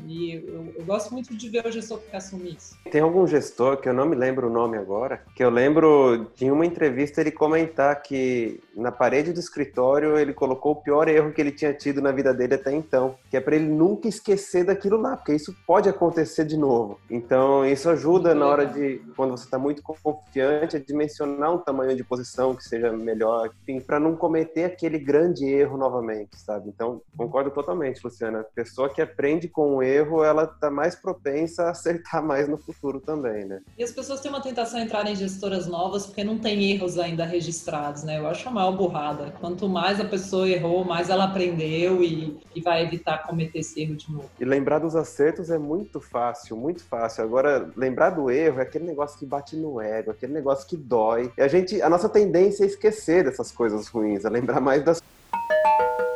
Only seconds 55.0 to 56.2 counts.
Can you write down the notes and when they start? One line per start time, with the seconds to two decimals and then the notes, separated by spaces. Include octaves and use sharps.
55.33 A#5
55.50 D#5
55.65 A5
55.79 B4
55.99 B4